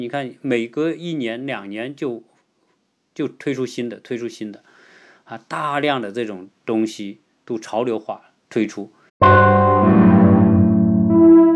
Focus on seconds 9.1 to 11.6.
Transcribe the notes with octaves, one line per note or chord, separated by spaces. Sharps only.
G2 F#4 C5
F#2 A2
E4